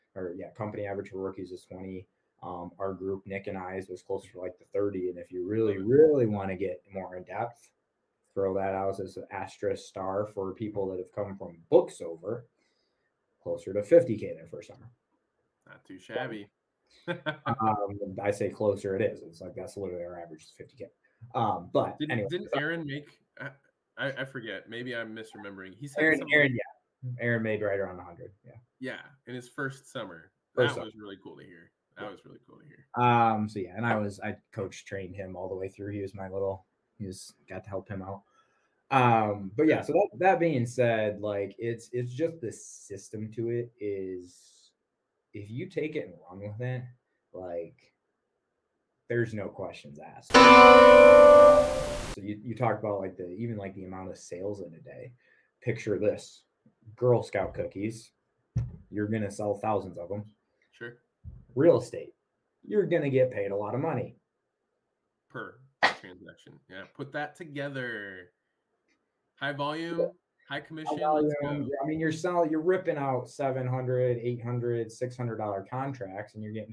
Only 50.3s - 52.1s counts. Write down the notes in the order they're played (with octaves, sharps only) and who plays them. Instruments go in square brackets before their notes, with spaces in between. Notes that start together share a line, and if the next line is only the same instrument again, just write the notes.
[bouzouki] B3 C4 D4 B4